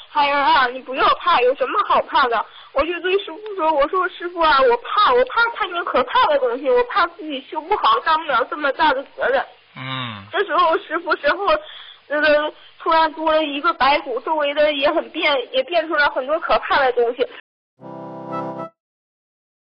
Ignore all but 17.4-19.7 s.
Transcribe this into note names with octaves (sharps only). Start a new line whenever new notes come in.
C3 E3 G3
E5
E5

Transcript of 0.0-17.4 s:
：“孩儿啊，你不要怕，有什么好怕的？”我就对师傅说：“我说师傅啊，我怕，我怕看见可怕的东西，我怕自己修不好，当不了这么大的责任。”嗯这时候师傅身后，那个突然多了一个白骨，周围的也很变，也变出了很多可怕的东西。